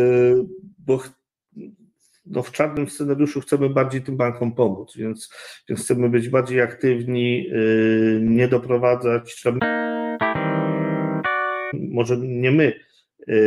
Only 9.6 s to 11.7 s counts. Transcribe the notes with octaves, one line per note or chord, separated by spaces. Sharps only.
A#3 D#4
A3 E4 G4
D#3 E3 G3 C4
F#4 D5